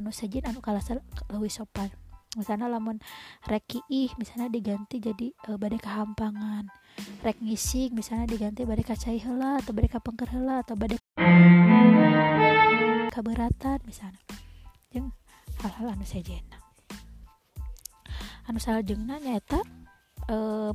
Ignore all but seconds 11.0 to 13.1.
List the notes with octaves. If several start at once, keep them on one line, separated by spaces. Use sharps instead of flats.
F3
A3 B3
D#3 D#4
A4
A#3